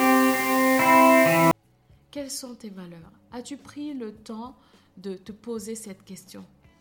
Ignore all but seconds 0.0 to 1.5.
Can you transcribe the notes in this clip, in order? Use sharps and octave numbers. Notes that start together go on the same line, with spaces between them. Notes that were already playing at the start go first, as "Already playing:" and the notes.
Already playing: C4 G4
C4
C4 E4
E3